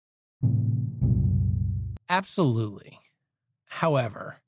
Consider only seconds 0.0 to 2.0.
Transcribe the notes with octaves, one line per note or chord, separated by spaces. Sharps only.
A2 C3 E3
C2 F#2 A#2 C#3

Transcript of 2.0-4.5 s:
Absolutely. However,